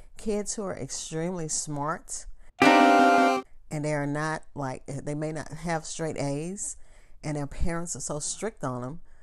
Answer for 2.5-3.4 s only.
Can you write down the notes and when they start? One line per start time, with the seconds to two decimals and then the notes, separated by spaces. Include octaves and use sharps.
2.62 B3 C4 D4 D#4 G4 F5